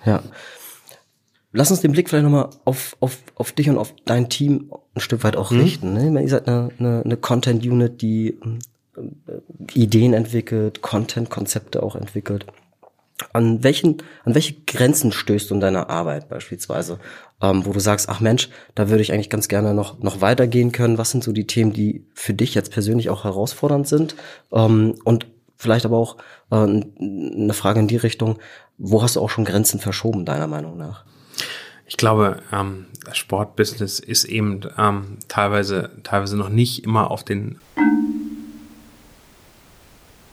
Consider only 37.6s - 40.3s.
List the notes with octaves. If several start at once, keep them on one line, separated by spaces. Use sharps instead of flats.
A3 A#3 D4 D#4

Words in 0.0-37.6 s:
Ja. Lass uns den Blick vielleicht nochmal auf, auf, auf dich und auf dein Team ein Stück weit auch mhm. richten. Ne? Ihr seid eine, eine, eine Content-Unit, die Ideen entwickelt, Content-Konzepte auch entwickelt. An welchen, an welche Grenzen stößt du in deiner Arbeit beispielsweise, ähm, wo du sagst, ach Mensch, da würde ich eigentlich ganz gerne noch, noch weitergehen können. Was sind so die Themen, die für dich jetzt persönlich auch herausfordernd sind? Ähm, und vielleicht aber auch äh, eine Frage in die Richtung, wo hast du auch schon Grenzen verschoben, deiner Meinung nach? Ich glaube, ähm, das Sportbusiness ist eben ähm, teilweise teilweise noch nicht immer auf den